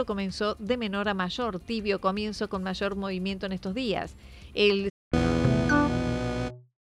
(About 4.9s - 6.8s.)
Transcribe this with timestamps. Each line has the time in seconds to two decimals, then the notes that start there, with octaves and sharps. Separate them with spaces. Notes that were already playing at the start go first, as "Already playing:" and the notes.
5.13 A#1 E2 B3
5.45 C3 A3
5.69 D4 F#6
5.88 B2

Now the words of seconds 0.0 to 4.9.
comenzó de menor a mayor, tibio comienzo con mayor movimiento en estos días. El